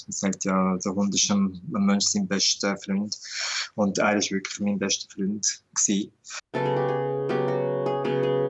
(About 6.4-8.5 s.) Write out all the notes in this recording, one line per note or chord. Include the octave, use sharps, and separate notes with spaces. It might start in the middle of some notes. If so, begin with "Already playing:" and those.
C#3 F#3 B3 A4
G#4
G4
G#4
C#3 F#3 B3 G4
F#4
G#4
C#3 F#3 B3 G#4
G#4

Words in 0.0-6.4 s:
Man sagt ja, der Hund ist ein, ein Mensch sein bester Freund. Und er ist wirklich mein bester Freund gewesen.